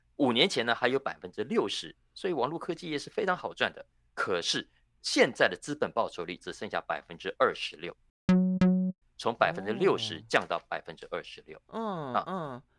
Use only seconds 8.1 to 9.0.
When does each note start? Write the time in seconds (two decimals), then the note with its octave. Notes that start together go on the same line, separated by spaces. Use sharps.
8.29 F#3
8.61 F#3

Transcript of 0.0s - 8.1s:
五年前呢还有百分之六十，所以网络科技业是非常好赚的。可是现在的资本报酬率只剩下百分之二十六。